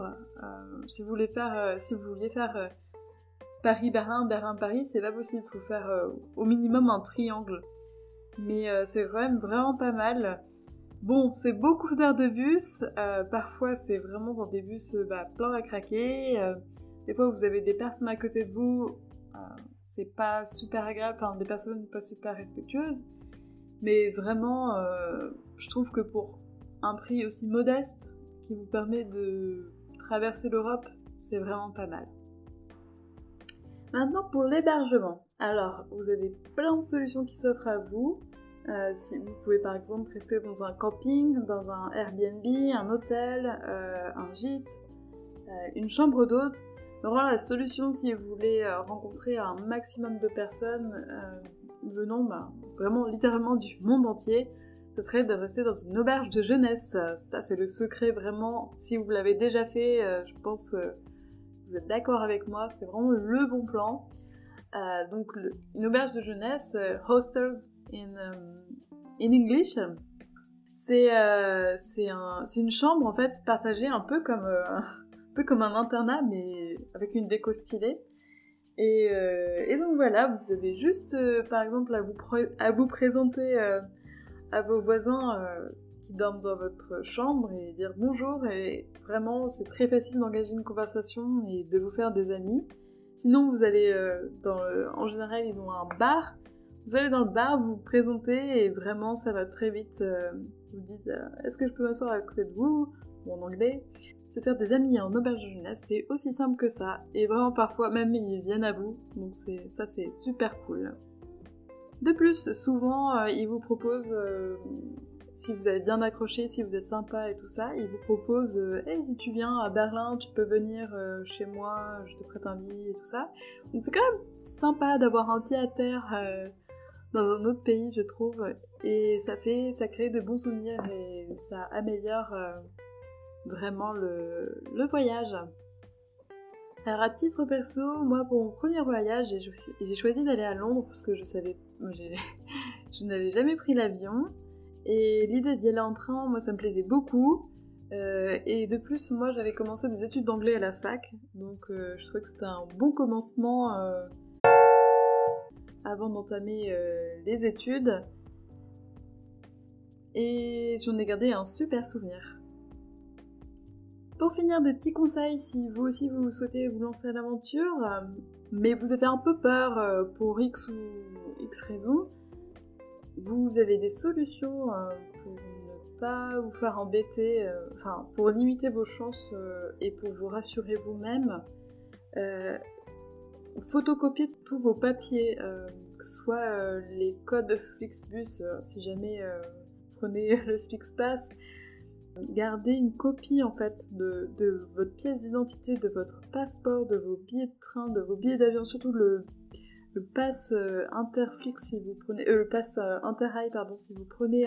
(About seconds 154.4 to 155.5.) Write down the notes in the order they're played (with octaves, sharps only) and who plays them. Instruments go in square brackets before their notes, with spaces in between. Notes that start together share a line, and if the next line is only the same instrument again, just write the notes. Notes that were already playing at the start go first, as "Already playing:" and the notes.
[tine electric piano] A#4 C#5 F5 F#5 A5